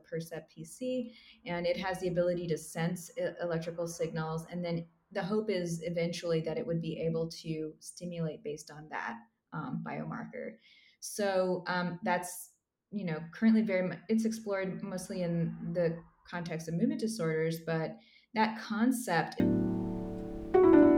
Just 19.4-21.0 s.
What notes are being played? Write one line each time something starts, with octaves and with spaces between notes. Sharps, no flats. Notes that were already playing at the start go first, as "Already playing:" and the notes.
Already playing: A2 F#3 B3 D4
F#4
E4
D4
E4